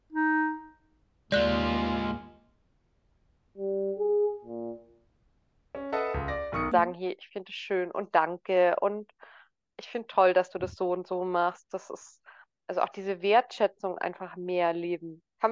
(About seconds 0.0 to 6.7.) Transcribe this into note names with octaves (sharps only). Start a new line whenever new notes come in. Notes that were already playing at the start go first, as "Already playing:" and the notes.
D#4
D#2 A2 G#3 A#3 F4 D5 F#6
G3
G#4
A#2
C#4
A4 B4 D#5 E5 F#5 A5
C#2
D5 A#6
B1 D#3 C#6 D#6 C#7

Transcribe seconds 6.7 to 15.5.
sagen, hier, ich finde es schön und danke und ich finde toll, dass du das so und so machst. Das ist also auch diese Wertschätzung einfach mehr leben. Kann